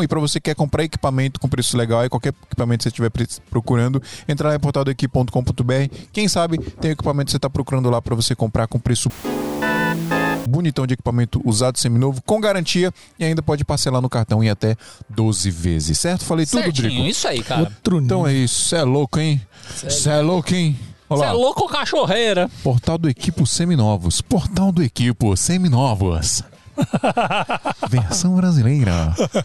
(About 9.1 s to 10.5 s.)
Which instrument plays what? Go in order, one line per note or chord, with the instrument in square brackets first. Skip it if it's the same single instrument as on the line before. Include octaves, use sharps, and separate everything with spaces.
[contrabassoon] D2 [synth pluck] B3 G#4
[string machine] E3 [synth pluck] A3 E4 [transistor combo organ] B4 A5
[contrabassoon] A1 [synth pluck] C#4 D#4 C5 [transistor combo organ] G#4 A5